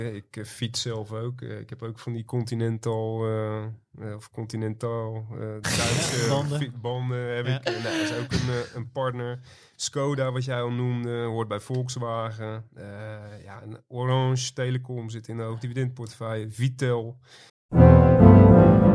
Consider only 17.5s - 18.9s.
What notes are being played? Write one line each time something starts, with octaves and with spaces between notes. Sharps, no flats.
E2 B2 B3 C4
C2 G2 F3 A3 B3
G1 A2 E3 F3 G3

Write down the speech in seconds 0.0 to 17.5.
Hè. Ik eh, fiets zelf ook. Eh, ik heb ook van die Continental of Continental eh Duitse Banden. banden heb Ja. ik. Eh, nou, is ook een, eh, een partner. Skoda, wat jij al noemde, hoort bij Volkswagen. Eh, ja, en Orange Telecom zit in de hoogdividendportefeuille. Vitel,